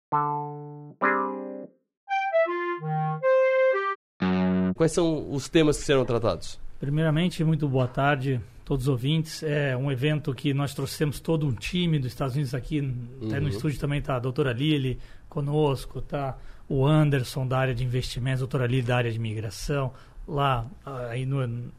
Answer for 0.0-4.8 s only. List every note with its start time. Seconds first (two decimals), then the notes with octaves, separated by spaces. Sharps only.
0.12 D3 A4
1.01 G3 C4 D4 G4 G#4
2.09 G5
2.32 E5
2.47 F4
2.80 D#3
3.21 C5
3.72 G4
4.22 F#2